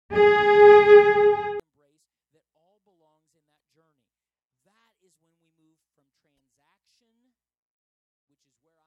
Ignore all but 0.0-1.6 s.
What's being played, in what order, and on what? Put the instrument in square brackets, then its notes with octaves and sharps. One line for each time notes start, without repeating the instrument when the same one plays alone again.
[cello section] G#4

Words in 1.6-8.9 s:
embrace that all belongs in that journey. That is when we move from transaction, which is where